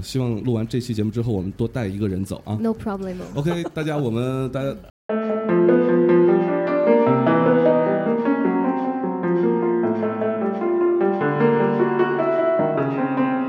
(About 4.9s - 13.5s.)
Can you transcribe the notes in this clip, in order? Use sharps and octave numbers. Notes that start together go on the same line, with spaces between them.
A3
A3
F3
B3
F3
F3
G3
D4
D4
A#3
C3
E3
B3
D#4
G3
A#3
C#4
F#3
C4
C4
F#3
F3
A#3
F4
A2
A3
A3
G3
F4
F4
G3
D3
A#3
G3
F#4
F#4
E4
E4
D#3
C#3
C4
C4